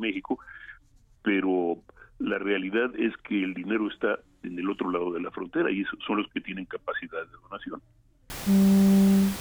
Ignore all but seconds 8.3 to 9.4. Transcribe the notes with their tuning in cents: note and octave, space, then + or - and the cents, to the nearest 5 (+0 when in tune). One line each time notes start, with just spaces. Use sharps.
G3 -10